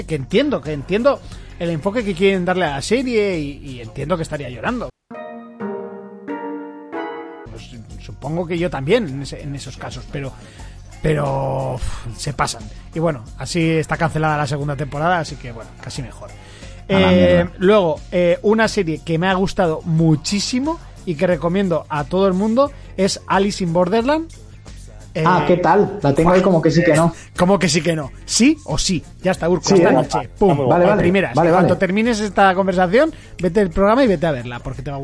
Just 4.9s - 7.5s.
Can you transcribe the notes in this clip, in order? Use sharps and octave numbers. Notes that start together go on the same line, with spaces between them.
A#3 D#5
G3 G#3 A#4
D4 A#4
E4 G#4 A#4 F#5 B5